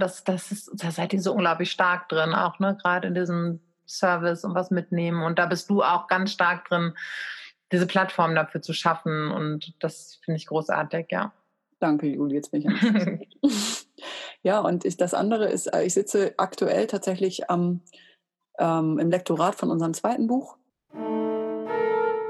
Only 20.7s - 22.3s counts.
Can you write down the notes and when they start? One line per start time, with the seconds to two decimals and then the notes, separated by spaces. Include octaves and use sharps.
20.92 A3 D#4
21.66 A4 A#4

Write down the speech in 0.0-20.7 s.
Das, das ist, da seid ihr so unglaublich stark drin, auch ne, gerade in diesem Service und was mitnehmen. Und da bist du auch ganz stark drin, diese Plattform dafür zu schaffen. Und das finde ich großartig, ja. Danke, Juli, jetzt bin ich Ja, und ich, das andere ist, äh, ich sitze aktuell tatsächlich am, ähm, im Lektorat von unserem zweiten Buch.